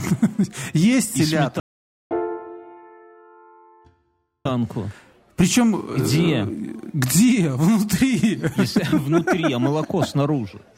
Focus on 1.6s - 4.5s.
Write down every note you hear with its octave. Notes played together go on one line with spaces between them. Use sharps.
F4 A4 F5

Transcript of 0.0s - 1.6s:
есть телята.